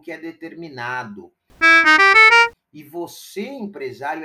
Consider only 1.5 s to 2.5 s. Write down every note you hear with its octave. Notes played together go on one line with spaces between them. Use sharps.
E4
D#4
G4
A4
A#4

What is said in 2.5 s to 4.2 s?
E você, empresário,